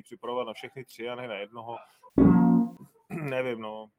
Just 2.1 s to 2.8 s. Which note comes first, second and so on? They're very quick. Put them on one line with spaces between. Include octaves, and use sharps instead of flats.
C#4 G3 F3 A#3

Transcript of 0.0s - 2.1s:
připravovat na všechny tři a ne na jednoho.